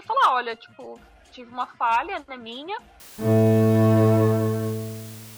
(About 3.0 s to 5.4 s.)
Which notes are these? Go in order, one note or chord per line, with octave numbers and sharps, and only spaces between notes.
A2 A3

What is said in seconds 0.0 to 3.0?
falar, olha, tipo, tive uma falha na minha,